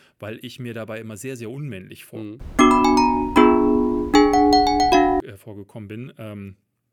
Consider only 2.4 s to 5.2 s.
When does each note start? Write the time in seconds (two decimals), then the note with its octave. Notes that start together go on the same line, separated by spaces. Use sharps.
2.59 B3 D4 F#4 D6
2.71 B5
2.84 G#5
2.97 A#5
3.36 B3 D4 F4 G#4 B5
4.14 D4 G#4 G#5
4.33 F#5
4.53 F#5
4.67 G#5
4.80 F#5
4.92 D4 F#4 F5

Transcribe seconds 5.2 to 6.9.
äh, vorgekommen bin. Ähm,